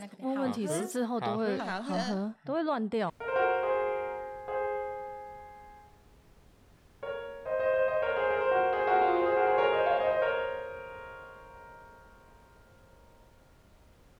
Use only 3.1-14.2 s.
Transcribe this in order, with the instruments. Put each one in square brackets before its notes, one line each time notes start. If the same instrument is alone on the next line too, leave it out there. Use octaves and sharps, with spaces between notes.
[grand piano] A#4
C5
F#4 A#4
G#4 C5
G#4 C5
A#4 C#5
C5 D#5
C5 D#5
C5 D#5
C5 D#5
A#4 C#5
G#4 C5
A#4
C5
F#4 A#4
G#4 C5
F#4 A#4
F4 G#4
G#4 C5
G#4 C5
F#4 A#4
G#4 C5
A#4 C#5
C5 D#5
C#5 F5
C5 D#5
C5 D#5
A#4 C#5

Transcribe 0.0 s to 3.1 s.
问问题是之后都会好喝，都会乱掉？